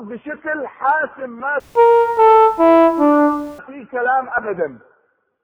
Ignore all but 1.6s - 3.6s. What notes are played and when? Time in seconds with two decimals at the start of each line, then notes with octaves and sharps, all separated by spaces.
1.77 A#4
2.18 A4
2.59 E4
2.99 D4